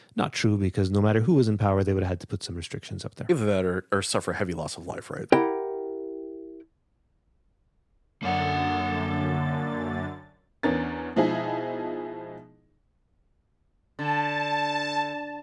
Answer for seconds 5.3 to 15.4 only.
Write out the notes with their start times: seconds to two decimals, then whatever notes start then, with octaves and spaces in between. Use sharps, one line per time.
5.32 E4 G4 A#4 F#5 G5
8.23 F#2 D3 A#3 F#5 A6
10.63 E2 B3 C#4 D4 A#4 A6
11.16 B2 F3 G#3 D#4 E4 G#4
13.99 D3 A5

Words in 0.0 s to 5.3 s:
not true because no matter who was in power, they would have had to put some restrictions up there. Either that or, or suffer heavy loss of life, right?